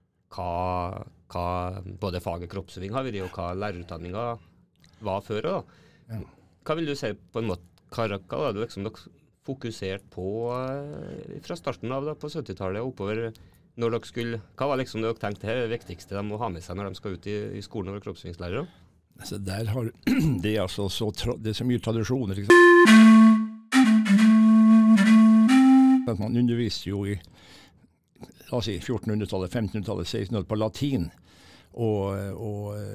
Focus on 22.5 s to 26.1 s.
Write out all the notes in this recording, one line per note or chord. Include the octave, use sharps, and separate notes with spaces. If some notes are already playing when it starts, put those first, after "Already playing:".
Already playing: F4
A3
C4
A3
G3
A3
G3
A3
C4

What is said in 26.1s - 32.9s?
Man underviste jo i la oss si 1400-tallet, 1500-tallet, 1600-tallet på latin. Og, og,